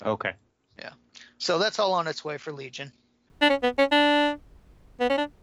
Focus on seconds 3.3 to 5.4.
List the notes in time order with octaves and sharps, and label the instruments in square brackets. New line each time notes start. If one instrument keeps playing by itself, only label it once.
[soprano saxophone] D4
C#4
B3
C#4
D4
B3
C#4
D4